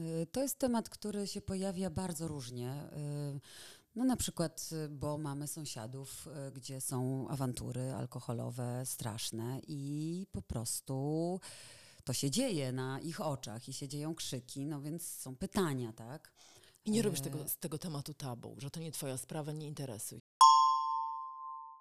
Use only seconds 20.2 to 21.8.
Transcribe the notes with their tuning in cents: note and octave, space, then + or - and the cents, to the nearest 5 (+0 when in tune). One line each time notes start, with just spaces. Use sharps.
A5 +45 C6 +0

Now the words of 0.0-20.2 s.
Y, to jest temat, który się pojawia bardzo różnie Y, no na przykład, bo mamy sąsiadów, y, gdzie są awantury alkoholowe straszne i po prostu to się dzieje na ich oczach i się dzieją krzyki, no więc są pytania, tak? I nie robisz tego, z tego tematu tabu, że to nie twoja sprawa, nie interesuj